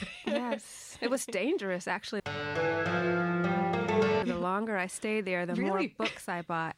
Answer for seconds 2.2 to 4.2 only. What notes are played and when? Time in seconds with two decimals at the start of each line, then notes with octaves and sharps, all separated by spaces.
2.26 D3
2.55 E3
2.86 F3
3.44 G3
3.73 A#3
3.88 A3
4.02 D3